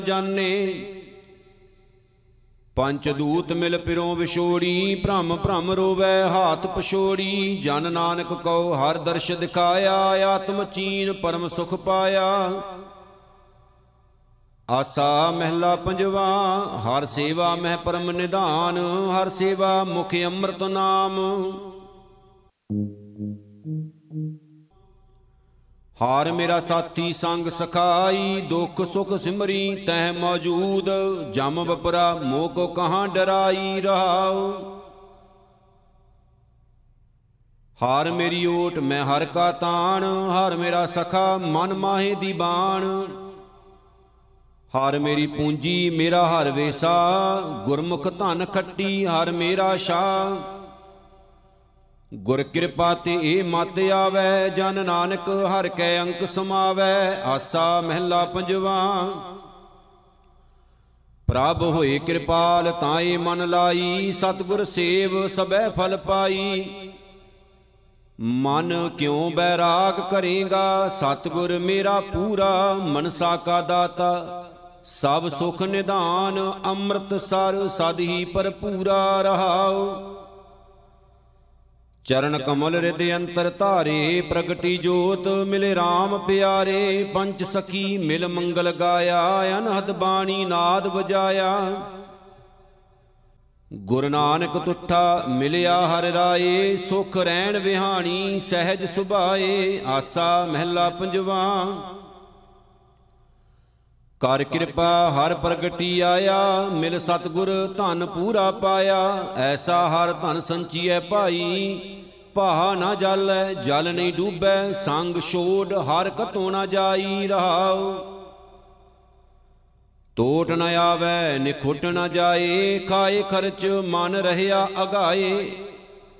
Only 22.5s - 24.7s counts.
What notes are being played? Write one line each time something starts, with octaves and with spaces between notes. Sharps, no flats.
G#2
G#2
D#3
D#3